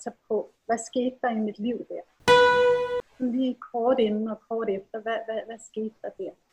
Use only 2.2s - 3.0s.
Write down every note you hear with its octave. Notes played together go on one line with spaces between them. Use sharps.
B4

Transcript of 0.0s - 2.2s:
tage på. Hvad skete der i mit liv der?